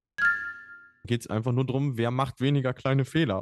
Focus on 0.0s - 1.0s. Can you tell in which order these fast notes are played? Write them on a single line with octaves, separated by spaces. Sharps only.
G#6 F6 A6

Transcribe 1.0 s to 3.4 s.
geht es einfach nur darum, wer macht weniger kleine Fehler.